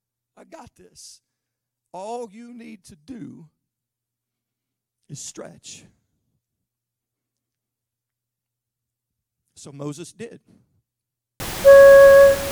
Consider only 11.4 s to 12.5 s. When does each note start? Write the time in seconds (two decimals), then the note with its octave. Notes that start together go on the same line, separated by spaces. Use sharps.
11.65 C#5